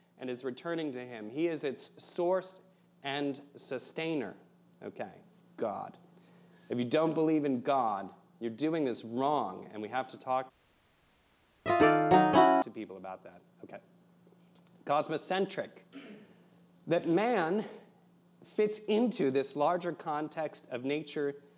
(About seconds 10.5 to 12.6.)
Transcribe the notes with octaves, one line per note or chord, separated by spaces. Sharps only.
F4 D#5 E5
D#3 A4 D5 F5
F#3 D#4
C#4 E4 F#4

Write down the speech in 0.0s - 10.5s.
and is returning to Him. He is its source and sustainer. Okay, God. If you don't believe in God, you're doing this wrong, and we have to talk